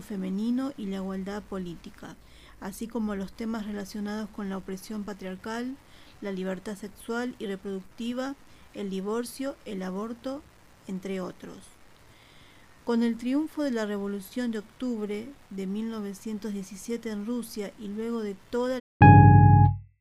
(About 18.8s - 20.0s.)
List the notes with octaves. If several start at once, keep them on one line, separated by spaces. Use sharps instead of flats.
A1 G2 C#3 G#5